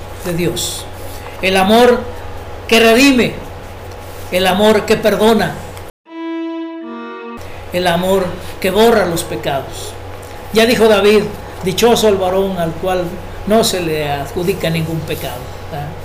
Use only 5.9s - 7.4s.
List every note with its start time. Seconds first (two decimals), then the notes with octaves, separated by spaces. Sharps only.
6.08 E4
6.83 A#3 F#4